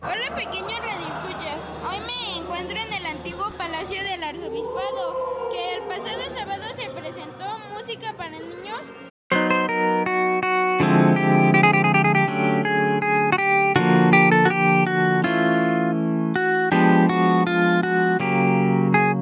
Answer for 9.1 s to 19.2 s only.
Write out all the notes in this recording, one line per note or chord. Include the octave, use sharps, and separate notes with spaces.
F#3 B3 D#4 C5
C5
A#4
F#4
F#4
D3 F3 G#3 C4 E4
G4
G4
G#4
G4
G#4
G4
G#4
G4
D3 F#3 A3 C#4
G#4
G#4
F#4
G4
D3 F3 A#3 F#4
G4
A4
F#4
G4
F#4
E3 A3 C#4 E4 F4
F#4
F3 G#3 B3 D4 G4
F#4
F4
F#4
C#3 F#3 A#3 G4
G#4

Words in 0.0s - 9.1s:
Hola pequeños radioescuchas, hoy me encuentro en el antiguo Palacio del Arzobispado, que el pasado música para niños